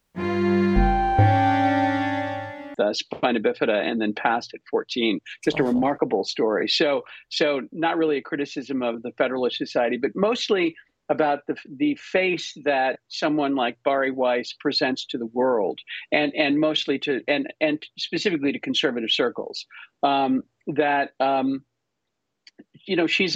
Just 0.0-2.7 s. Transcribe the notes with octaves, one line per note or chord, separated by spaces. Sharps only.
G2 F4
F#1 G5
G#2 C#4 D4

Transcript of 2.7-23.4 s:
uh, spina bifida and then passed at 14. Just Awful. a remarkable story. So so not really a criticism of the Federalist Society, but mostly about the the face that someone like Bari Weiss presents to the world, and and mostly to and and specifically to conservative circles. Um, that um, you know she's